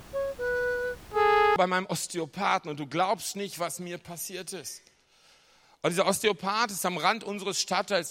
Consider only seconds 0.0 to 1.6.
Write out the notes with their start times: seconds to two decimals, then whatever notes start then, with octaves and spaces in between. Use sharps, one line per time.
0.13 C#5
0.38 B4
1.14 G#4 A4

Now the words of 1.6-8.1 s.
bei meinem Osteopathen und du glaubst nicht, was mir passiert ist. Und dieser Osteopath ist am Rand unseres Stadtteils